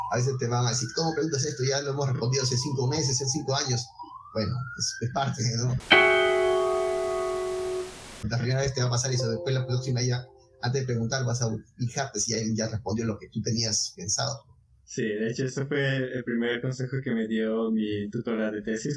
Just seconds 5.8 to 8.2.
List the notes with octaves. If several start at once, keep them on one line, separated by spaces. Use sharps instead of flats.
F#4 G#4 E5 F#5 G5